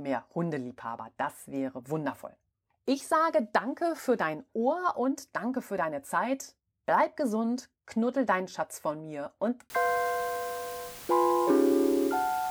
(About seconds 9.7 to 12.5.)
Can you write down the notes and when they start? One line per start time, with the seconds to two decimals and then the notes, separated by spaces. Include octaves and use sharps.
9.74 B4 F5 C6 G6 C7
11.09 F4 B4 G#5 B5 C6
11.47 C#4 D#4 F4 G4 G#4 C#5
12.11 F#5 A5 F6